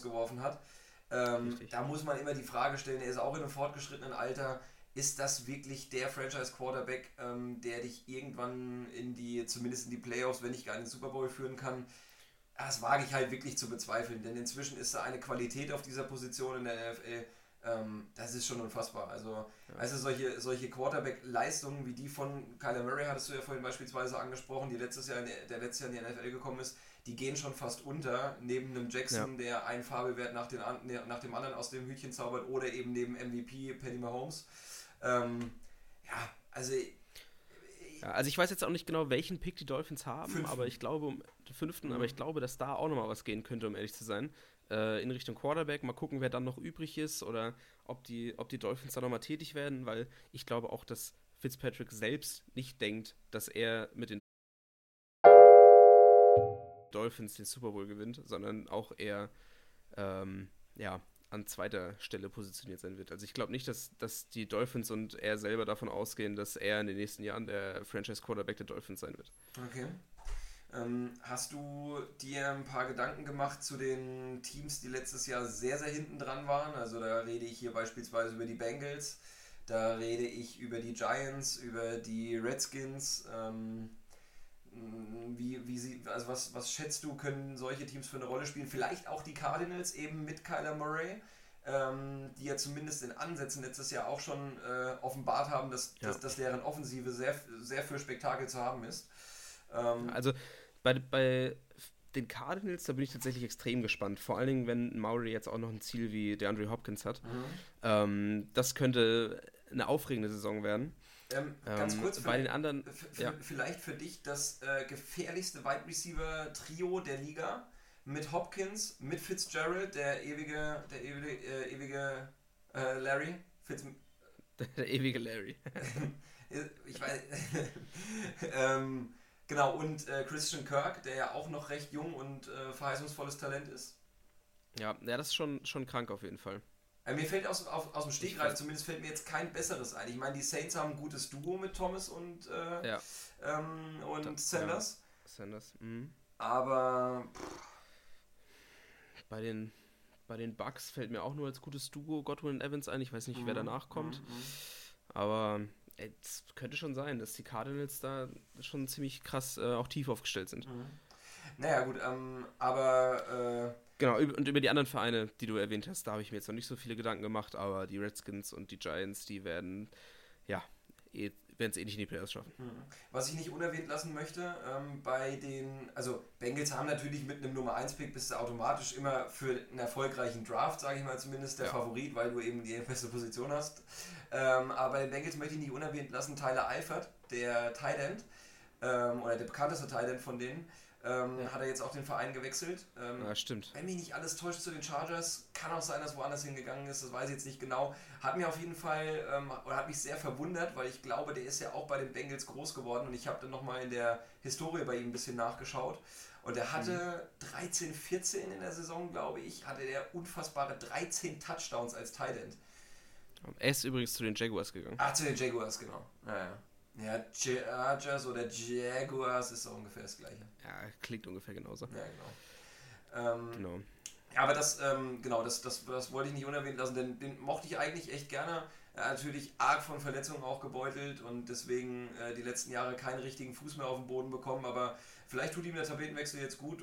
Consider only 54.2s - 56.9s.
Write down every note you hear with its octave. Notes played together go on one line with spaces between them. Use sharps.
G#4 B4 D5 F5 G5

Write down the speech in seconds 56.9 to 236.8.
Dolphins den Super Bowl gewinnt, sondern auch eher ähm, ja, an zweiter Stelle positioniert sein wird. Also ich glaube nicht, dass, dass die Dolphins und er selber davon ausgehen, dass er in den nächsten Jahren der Franchise-Quarterback der Dolphins sein wird. Okay. Ähm, hast du dir ein paar Gedanken gemacht zu den Teams, die letztes Jahr sehr, sehr hinten dran waren? Also da rede ich hier beispielsweise über die Bengals, da rede ich über die Giants, über die Redskins. Ähm, wie, wie sie, also was, was schätzt du, können solche Teams für eine Rolle spielen? Vielleicht auch die Cardinals eben mit Kyler Murray, ähm, die ja zumindest in Ansätzen letztes Jahr auch schon äh, offenbart haben, dass, Ja. dass, dass deren Offensive sehr, sehr für Spektakel zu haben ist. Ähm, Also bei, bei den Cardinals, da bin ich tatsächlich extrem gespannt. Vor allen Dingen, wenn Maury jetzt auch noch ein Ziel wie DeAndre Hopkins hat. Mhm. Ähm, das könnte eine aufregende Saison werden. Ähm, ganz Ähm, kurz, für, bei den anderen, ja. vielleicht für dich das äh, gefährlichste Wide Receiver Trio der Liga mit Hopkins, mit Fitzgerald, der ewige, der ewige, äh, ewige äh, Larry. Fitz, der ewige Larry. ich weiß. ähm, genau, und äh, Christian Kirk, der ja auch noch recht jung und äh, verheißungsvolles Talent ist. Ja, ja, das ist schon, schon krank auf jeden Fall. Äh, Mir fällt aus, auf, aus dem Stegreif zumindest fällt mir jetzt kein besseres ein. Ich meine, die Saints haben ein gutes Duo mit Thomas und, äh, Ja, ähm, und Das- Sanders. Sanders. Mhm. Aber Bei den, bei den Bucks fällt mir auch nur als gutes Duo Godwin und Evans ein. Ich weiß nicht, wer danach kommt. Mhm, mhm. Aber es könnte schon sein, dass die Cardinals da schon ziemlich krass äh, auch tief aufgestellt sind. Naja, gut, ähm, aber Genau, üb- und über die anderen Vereine, die du erwähnt hast, da habe ich mir jetzt noch nicht so viele Gedanken gemacht, aber die Redskins und die Giants, die werden, ja, eh, werden es eh nicht in die Playoffs schaffen. äh, was ich nicht unerwähnt lassen möchte, ähm, bei den, also Bengals haben natürlich mit einem Nummer 1 Pick bist du automatisch immer für einen erfolgreichen Draft, sage ich mal zumindest, der Ja. Favorit, weil du eben die beste Position hast. Ähm, aber bei den Bengals möchte ich nicht unerwähnt lassen, Tyler Eifert, der Tight End, ähm, oder der bekannteste Tight End von denen, ähm, Ja. hat er jetzt auch den Verein gewechselt. Ähm, Ja, stimmt. Wenn mich nicht alles täuscht zu den Chargers, kann auch sein, dass woanders hingegangen ist, das weiß ich jetzt nicht genau. Hat mir auf jeden Fall, ähm, oder hat mich sehr verwundert, weil ich glaube, der ist ja auch bei den Bengals groß geworden und ich habe dann nochmal in der Historie bei ihm ein bisschen nachgeschaut. Und er hatte 13, 14 in der Saison, glaube ich, hatte der unfassbare 13 Touchdowns als Tight End. Er ist übrigens zu den Jaguars gegangen. Ah, zu den Jaguars, genau. Ja, ja. Ja, Chargers oder Jaguars ist doch ungefähr das gleiche. Ja, klingt ungefähr genauso. Ja, genau. Ähm, Genau. Ja, aber das, ähm, genau, das, das, das wollte ich nicht unerwähnt lassen, denn den mochte ich eigentlich echt gerne. Er hat natürlich arg von Verletzungen auch gebeutelt und deswegen äh, die letzten Jahre keinen richtigen Fuß mehr auf den Boden bekommen, aber vielleicht tut ihm der Tapetenwechsel jetzt gut